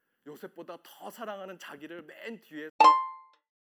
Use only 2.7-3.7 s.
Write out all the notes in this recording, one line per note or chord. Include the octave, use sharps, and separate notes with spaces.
A5 C6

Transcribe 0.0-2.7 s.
요셉보다 더 사랑하는 자기를 맨 뒤에